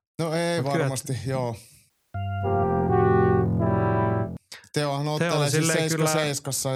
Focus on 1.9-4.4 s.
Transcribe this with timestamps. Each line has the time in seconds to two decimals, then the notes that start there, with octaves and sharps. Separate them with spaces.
2.14 G2 F5
2.43 F1 F3 A#3 G4
2.89 A2 F#4 G4
3.60 F#3 G3 E4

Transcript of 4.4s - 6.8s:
Teohan ottelee siis 7 kyllä...